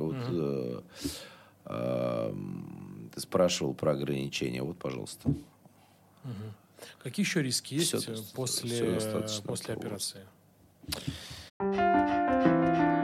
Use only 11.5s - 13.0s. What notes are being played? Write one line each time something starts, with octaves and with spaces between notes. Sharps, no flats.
G3
F4
D4
F4
C4
E3
F4
D4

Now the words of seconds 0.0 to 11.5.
Вот, э, э, ты спрашивал про ограничения. Вот, пожалуйста. Какие еще риски есть э, доста- после, достаточно после операции?